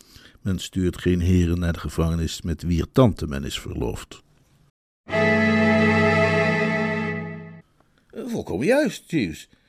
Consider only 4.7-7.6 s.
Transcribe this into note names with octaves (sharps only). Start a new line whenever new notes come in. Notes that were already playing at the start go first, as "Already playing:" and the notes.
G2 E3 A3 G#4 A4 E5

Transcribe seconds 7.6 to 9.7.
Eh, Volkomen juist, Jeeves.